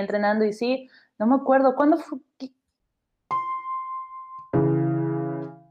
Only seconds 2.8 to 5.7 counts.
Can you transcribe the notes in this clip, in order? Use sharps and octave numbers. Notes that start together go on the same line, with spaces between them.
C6
C#3 E3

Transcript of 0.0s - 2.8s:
entrenando y sí, no me acuerdo, ¿cuándo fue? ¿Qué,